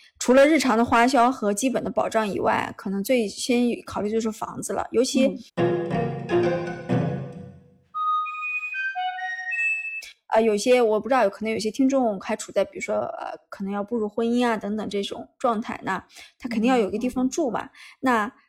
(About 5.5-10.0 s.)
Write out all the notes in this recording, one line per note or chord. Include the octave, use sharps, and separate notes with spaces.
B2 F#3 F4 G#4
C#3 F#3 A#3
A#1 D#4 F4 G#4 G#5
C5 F#5 G5
F#5
B1 E2 G2 C#3 F#5
D#6
D#7
G6
F#5
A#6
E7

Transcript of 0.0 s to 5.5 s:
除了日常的花销和基本的保障以外，可能最先考虑就是房子了，尤其